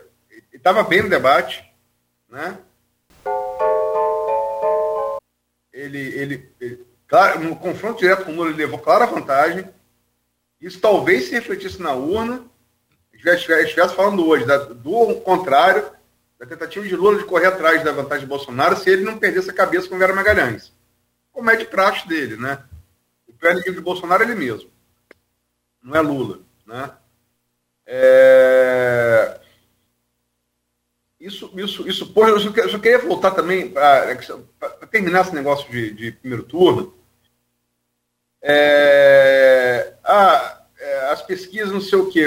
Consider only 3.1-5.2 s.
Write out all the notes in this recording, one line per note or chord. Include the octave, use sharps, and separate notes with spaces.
G#4 C5 F#5 A5
A4 C5 D#5 A5 C#6
A4 D#5 A5 C6
C#5 E5 A5
A4 D#5 A5 C6
C#5 G#5 C6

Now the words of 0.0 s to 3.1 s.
estava bem no debate, né?